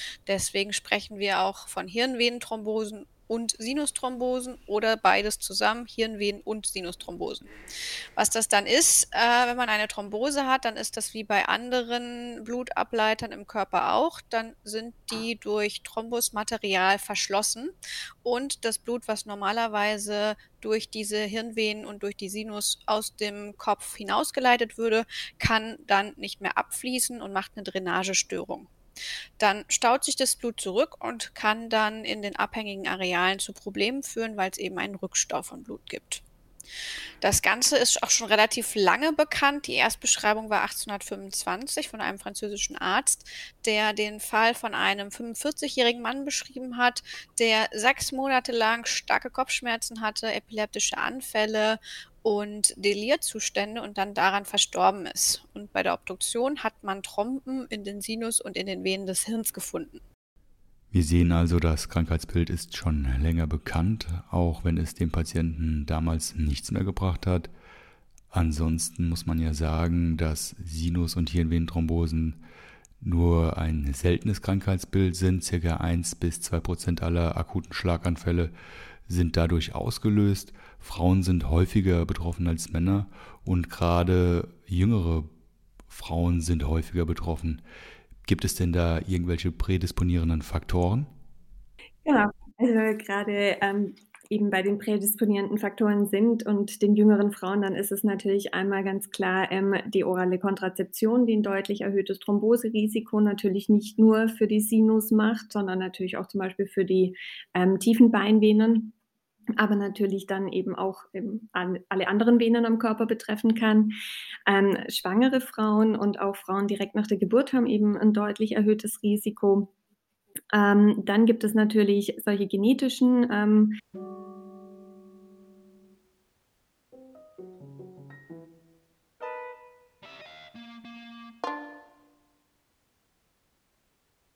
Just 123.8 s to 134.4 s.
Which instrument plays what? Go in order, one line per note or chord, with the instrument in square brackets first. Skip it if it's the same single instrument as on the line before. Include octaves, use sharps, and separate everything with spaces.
[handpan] G3 G#3 F#4 D5
[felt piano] C4
D#5
F#3
C#3
F#3
C#3
A#6
E3
[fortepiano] A#4 D#5 A5 [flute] B4
[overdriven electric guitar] G3 E5
D#5 F5
A#3
A#3
[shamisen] D4 F4